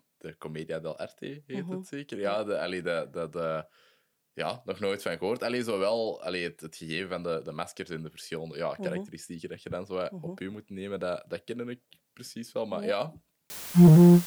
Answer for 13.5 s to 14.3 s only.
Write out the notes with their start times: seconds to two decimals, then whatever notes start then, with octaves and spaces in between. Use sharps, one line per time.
13.75 F3
13.87 D#3
13.96 F3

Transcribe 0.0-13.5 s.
de Commedia dell'arte heet Mhm. het zeker. Ja, de, allee, de, de, de, ja, nog nooit van gehoord. Allee, zowel allee, het, het gegeven van de, de maskers en de verschillende ja, Mhm. karakteristieken dat je dan zo wat op je moet nemen, dat, dat kende ik precies wel. Maar ja,